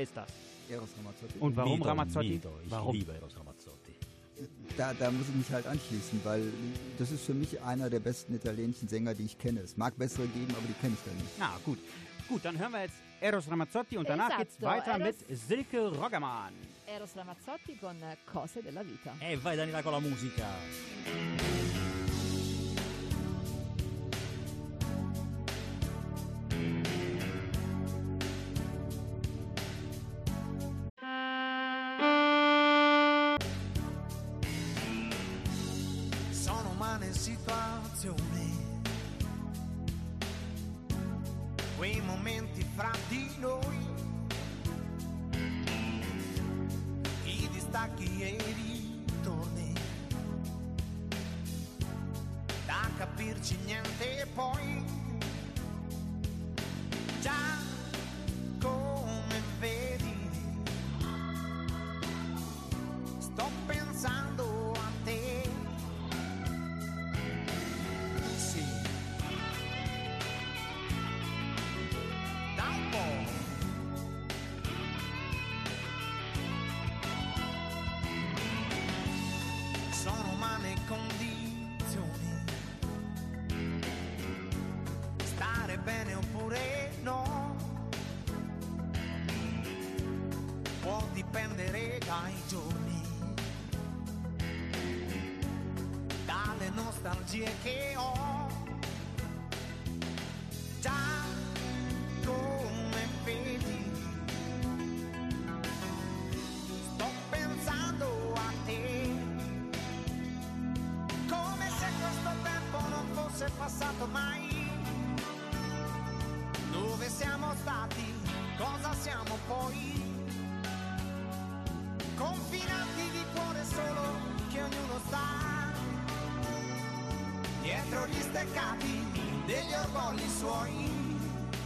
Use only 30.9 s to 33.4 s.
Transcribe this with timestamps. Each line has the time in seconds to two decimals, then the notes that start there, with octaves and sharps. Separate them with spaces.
31.01 C4
32.00 D4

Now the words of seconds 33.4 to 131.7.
Fra di noi, i distacchi e i ritorni, da capirci niente poi, già nostalgie che ho. Già come vedi, sto pensando a te. Come se questo tempo non fosse passato mai. Dove siamo stati? Cosa siamo poi? Confinati di cuore solo che ognuno sta dietro gli steccati degli orgogli suoi.